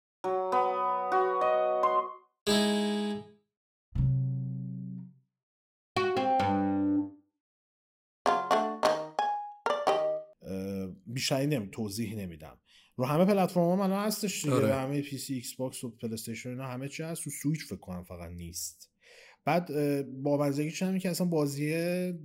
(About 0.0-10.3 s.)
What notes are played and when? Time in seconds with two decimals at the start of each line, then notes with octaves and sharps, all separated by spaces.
0.24 F#3
0.52 B3
1.12 F#4
1.41 D#5
1.83 C6
2.47 G#3 D#4 E4
3.95 C3 F#3
5.96 F#4
6.17 C4
6.40 G2
8.26 C#3 F#3 F4
8.51 A3 D4 F#4
8.83 D#3 D4 D#4
9.19 G#5
9.66 A#4 D5
9.87 D#3 G4 D#5